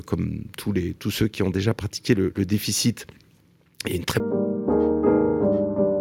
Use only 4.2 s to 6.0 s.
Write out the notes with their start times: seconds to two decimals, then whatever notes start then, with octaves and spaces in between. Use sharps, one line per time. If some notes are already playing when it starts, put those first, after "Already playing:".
Already playing: G#2 G3 A#3
4.31 G#2 G3 A#3
4.68 D#2 D#3 A#3 D#4 G#4
5.03 D#2 D#3 A#3 D#4 G#4
5.40 G#2 G3 D4
5.76 G3 D4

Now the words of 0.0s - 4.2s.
comme tous les tous ceux qui ont déjà pratiqué le, le déficit. Il y a une très